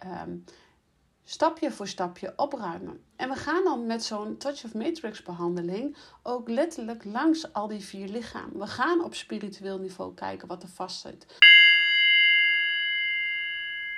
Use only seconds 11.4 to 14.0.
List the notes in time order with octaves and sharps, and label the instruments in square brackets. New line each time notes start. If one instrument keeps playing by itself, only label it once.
[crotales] G#6 C7 F7 F#7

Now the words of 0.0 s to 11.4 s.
um, stapje voor stapje opruimen. En we gaan dan met zo'n Touch of Matrix behandeling ook letterlijk langs al die vier lichamen. We gaan op spiritueel niveau kijken wat er vast zit.